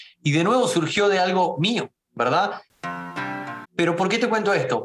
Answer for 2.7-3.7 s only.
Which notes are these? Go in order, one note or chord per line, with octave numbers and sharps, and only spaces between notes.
F2
C3 G3 D4
A#2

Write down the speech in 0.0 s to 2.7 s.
Y de nuevo surgió de algo mío, ¿verdad?